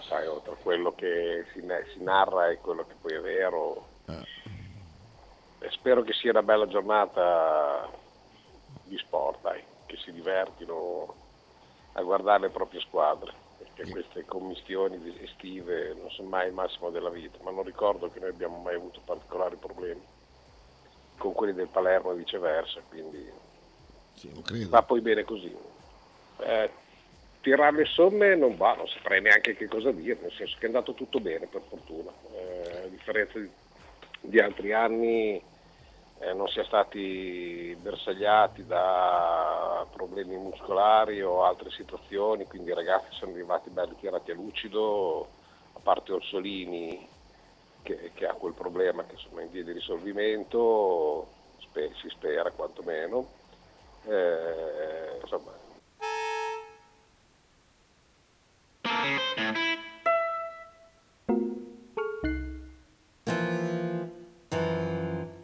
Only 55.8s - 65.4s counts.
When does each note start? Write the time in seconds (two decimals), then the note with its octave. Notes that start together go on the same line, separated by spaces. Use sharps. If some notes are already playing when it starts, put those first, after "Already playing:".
56.02 A4 G#5 A#5
58.86 A#3 A4
59.03 C#3
59.18 C5
59.38 A2
59.55 E4
60.06 E5
61.29 A3 B3 F4 F#4 A#4
61.97 G#4 A4 C#6 F6
62.23 C2 D#4 F#6 C7
63.27 E3 F3 A#3
64.52 F#2 E3 F3